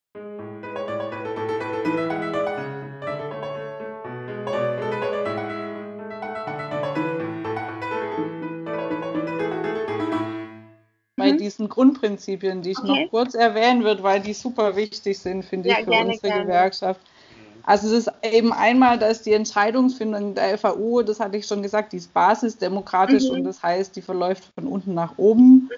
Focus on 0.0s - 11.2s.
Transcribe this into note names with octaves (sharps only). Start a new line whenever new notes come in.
G#3
A2
G#3 B4
C#5
A2 D5
C#5
A2 B4
A4
A2 A4
A4
A2 B4
A4
E3 B4
E5
G#3 F#5
E5
G#3 D5
F#5
C#3
C#3
D5
D3 E5
A4
A3 C#5
C#5
A3
A3
B2
G#3
C#5
B2 D5
G#3 A4
B4
G#3 C#5
D5
A2 E5
F#5
G#3 E5
G#3
A3
E5
A3 F#5
E5
D3 F#5
E5
D3 D5
C#5
E3 B4
A2
A2 A4
F#5
A2
B4
A3 A4
G#4
A4
E3
E3 B4
A3 D5
B4
C#5
E3 B4
C#5
E3 D5
B4
A3 G#4
F#4
A3 G#4
A4
A2 G#4
E4
A2 E4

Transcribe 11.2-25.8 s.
bei diesen Grundprinzipien, die ich okay. noch kurz erwähnen würde, weil die super wichtig sind, finde ja, ich, für gerne, unsere gerne. Gewerkschaft. Also es ist eben einmal, dass die Entscheidungsfindung der FAU, das hatte ich schon gesagt, die ist basisdemokratisch mhm. und das heißt, die verläuft von unten nach oben.